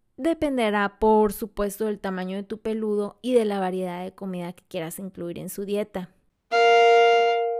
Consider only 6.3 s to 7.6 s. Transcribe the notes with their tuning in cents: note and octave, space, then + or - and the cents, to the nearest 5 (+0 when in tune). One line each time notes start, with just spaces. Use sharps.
A#4 +0 F5 +0